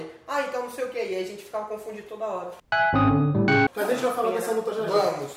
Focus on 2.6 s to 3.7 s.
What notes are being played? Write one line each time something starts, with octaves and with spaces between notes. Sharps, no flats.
E5 G#5 F#6
G#1 C4 C#4 D#6
D3
A2 G3
C#3 G5 F#6 C#7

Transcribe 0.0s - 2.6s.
Ele, ah, então não sei o que, e aí a gente ficava confundido toda hora.